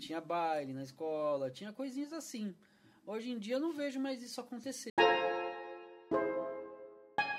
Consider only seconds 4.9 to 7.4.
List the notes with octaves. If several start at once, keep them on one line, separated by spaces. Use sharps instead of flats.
F4 A4 C5 G#5 A#5
E4 G#4 C5
G#5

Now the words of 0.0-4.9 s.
tinha baile na escola, tinha coisinhas assim. Hoje em dia eu não vejo mais isso acontecer.